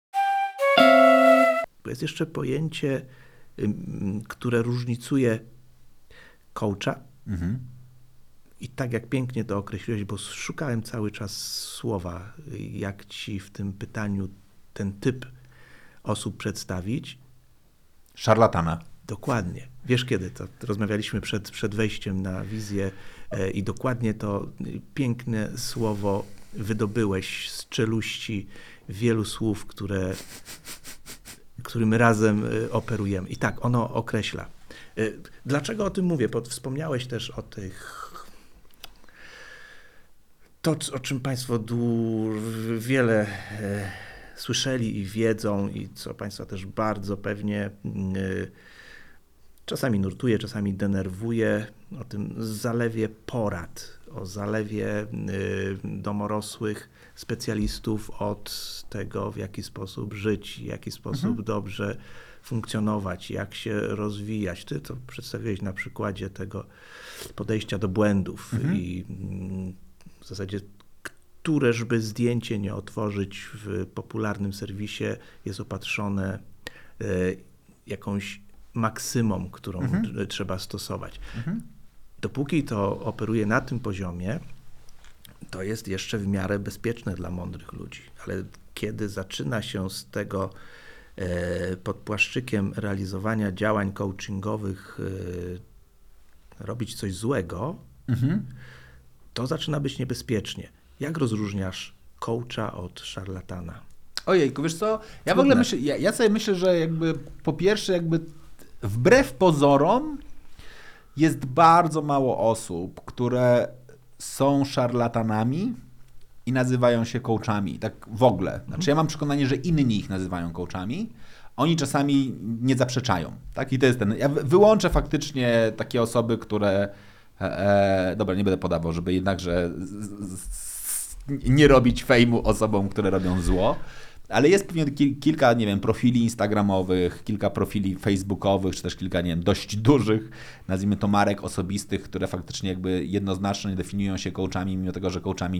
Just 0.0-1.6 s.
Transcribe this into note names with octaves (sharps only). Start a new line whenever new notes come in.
G5
C#5
C4 C#5 E5 F5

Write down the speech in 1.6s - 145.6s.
jest jeszcze pojęcie, które różnicuje coacha. Mhm. I tak jak pięknie to określiłeś, bo szukałem cały czas słowa, jak ci w tym pytaniu ten typ osób przedstawić. Szarlatana. Dokładnie. Wiesz kiedy to? Rozmawialiśmy przed, przed wejściem na wizję e, i dokładnie to piękne słowo wydobyłeś z czeluści wielu słów, które którym razem y, operujemy. I tak, ono określa. Y, dlaczego o tym mówię? Bo wspomniałeś też o tych to, o czym Państwo wiele e, słyszeli i wiedzą, i co Państwa też bardzo pewnie czasami nurtuje, czasami denerwuje, o tym zalewie porad, o zalewie e, domorosłych specjalistów od tego, w jaki sposób żyć, w jaki sposób dobrze funkcjonować, jak się rozwijać. Ty to przedstawiłeś na przykładzie tego podejścia do błędów i mm, w zasadzie któreżby zdjęcie nie otworzyć w popularnym serwisie jest opatrzone e, jakąś maksymą, którą t- trzeba stosować. Dopóki to operuje na tym poziomie, to jest jeszcze w miarę bezpieczne dla mądrych ludzi, ale kiedy zaczyna się z tego e, pod płaszczykiem realizowania działań coachingowych e, robić coś złego, to zaczyna być niebezpiecznie. Jak rozróżniasz coacha od szarlatana? Ojejku, wiesz co, ja w ogóle myślę, ja, ja sobie myślę, że jakby po pierwsze jakby wbrew pozorom jest bardzo mało osób, które są szarlatanami i nazywają się coachami, tak w ogóle. Znaczy ja mam przekonanie, że inni ich nazywają coachami, oni czasami nie zaprzeczają, tak? I to jest ten, ja wy- wyłączę faktycznie takie osoby, które e, e, dobra, nie będę podawał, żeby jednakże z, z, z, nie robić fejmu osobom, które robią zło, ale jest pewnie kil, kilka, nie wiem, profili instagramowych, kilka profili facebookowych, czy też kilka, nie wiem, dość dużych, nazwijmy to marek osobistych, które faktycznie jakby jednoznacznie definiują się coachami, mimo tego, że coachami